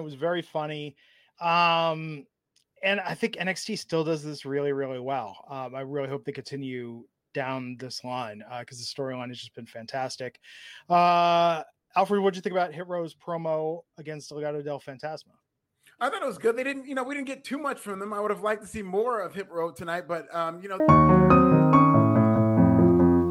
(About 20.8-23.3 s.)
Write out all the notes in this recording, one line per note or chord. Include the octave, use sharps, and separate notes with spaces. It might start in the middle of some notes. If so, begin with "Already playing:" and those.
Already playing: D#4
D#2 C#6
F#3
C4 D#6
D#3
C#4 C#6
A2
A2
A2
F2
F3
F2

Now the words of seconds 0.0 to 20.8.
It was very funny. Um, and I think NXT still does this really, really well. Um, I really hope they continue down this line because uh, the storyline has just been fantastic. Uh, Alfred, what do you think about Hit Row's promo against Legado del Fantasma? I thought it was good. They didn't, you know, we didn't get too much from them. I would have liked to see more of Hit Row tonight, but um, you know,